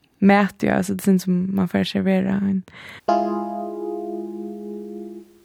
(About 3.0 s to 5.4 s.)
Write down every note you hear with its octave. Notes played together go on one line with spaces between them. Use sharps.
G#3 E4 F4 G#4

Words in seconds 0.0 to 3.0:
mäter ju alltså det syns som man får servera en